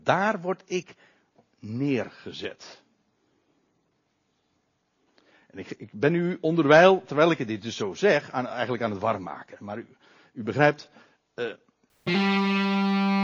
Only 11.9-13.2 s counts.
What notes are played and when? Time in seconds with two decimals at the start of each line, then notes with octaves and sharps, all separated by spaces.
12.08 F3
12.15 G3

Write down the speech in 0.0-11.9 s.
Daar word ik neergezet. En ik, ik ben u onderwijl, terwijl ik dit dus zo zeg, aan, eigenlijk aan het warm maken. Maar u, u begrijpt, uh,